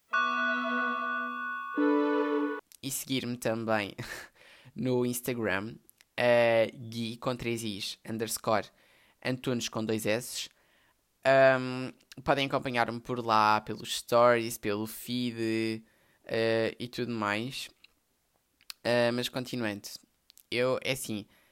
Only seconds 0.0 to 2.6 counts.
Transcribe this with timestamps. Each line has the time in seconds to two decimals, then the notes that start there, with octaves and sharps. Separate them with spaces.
0.13 B3 E5 C#6 D6 F#6
1.77 D4 A4 B4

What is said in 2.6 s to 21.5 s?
e seguir-me também no Instagram, uh, Gui com 3 is, underscore Antunes com dois S. Um, podem acompanhar-me por lá, pelos stories, pelo feed uh, e tudo mais. Uh, mas continuando, eu, é assim,